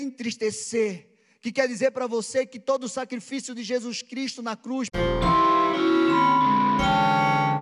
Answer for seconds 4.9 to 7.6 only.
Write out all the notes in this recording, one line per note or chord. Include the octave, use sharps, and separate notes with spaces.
D#1 F3
D#3 G3 D#4 E4 F5 C6
B3 C#4 E4 F#4
D#2 C4 B5
D3 G#3
E3 C#4 G5 A5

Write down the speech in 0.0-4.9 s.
entristecer, que quer dizer para você que todo o sacrifício de Jesus Cristo na cruz,